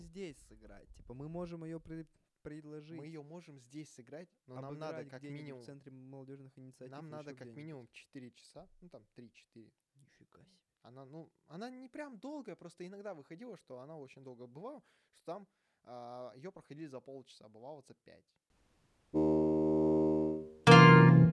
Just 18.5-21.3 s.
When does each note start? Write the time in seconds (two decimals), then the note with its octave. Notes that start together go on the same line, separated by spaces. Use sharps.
19.15 D#2
20.67 F#1 C3 E3 A#3 F4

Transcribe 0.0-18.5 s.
здесь сыграть. Типа, мы можем ее предложить. Мы ее можем здесь сыграть, но нам надо как минимум. в центре молодежных инициатив. Нам надо как минимум 4 часа, ну там 3-4. Нифига себе. Она, ну, она не прям долгая, просто иногда выходила, что она очень долго. Бывало, что там ее проходили за полчаса, а бывало за 5.